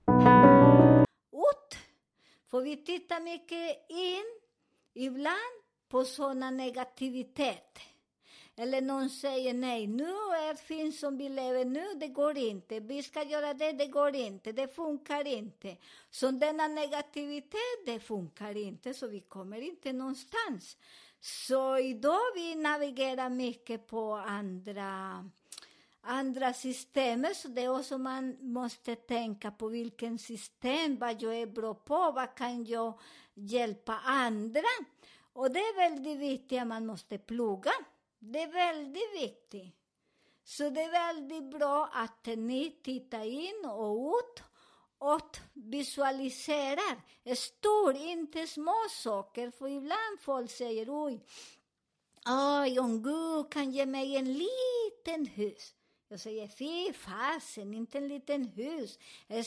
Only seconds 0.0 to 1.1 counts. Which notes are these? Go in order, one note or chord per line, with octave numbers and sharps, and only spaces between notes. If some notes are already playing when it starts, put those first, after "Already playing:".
B1 B3
B3
G3
C#4
B2 D4
D#4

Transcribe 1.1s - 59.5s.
ut. För vi tittar mycket in, ibland, på sådana negativitet. Eller någon säger nej, nu är finns som vi lever nu, det går inte. Vi ska göra det, det går inte, det funkar inte. Så denna negativitet, det funkar inte, så vi kommer inte någonstans. Så idag vi navigerar mycket på andra andra system, så det är också man måste tänka på vilken system, vad jag är bra på, vad kan jag hjälpa andra? Och det är väldigt viktigt att man måste plugga. Det är väldigt viktigt. Så det är väldigt bra att ni tittar in och ut och visualiserar stor, inte små saker. För ibland folk säger oj, oj, om Gud kan ge mig en liten hus. Jag säger, fy fasen, inte en liten hus. Ett